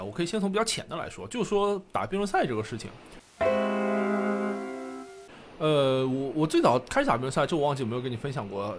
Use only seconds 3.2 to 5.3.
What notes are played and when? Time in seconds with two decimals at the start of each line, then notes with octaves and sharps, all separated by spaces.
3.41 G#3 C4 E4 F#4 G4 C5 E5 F5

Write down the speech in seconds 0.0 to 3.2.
我可以先从比较浅的来说，就是说打辩论赛这个事情。